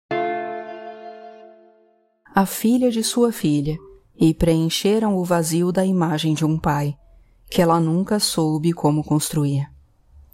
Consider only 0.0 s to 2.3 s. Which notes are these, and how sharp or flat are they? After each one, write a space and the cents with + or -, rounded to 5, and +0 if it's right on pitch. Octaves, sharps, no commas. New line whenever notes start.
A3 -10 F4 +0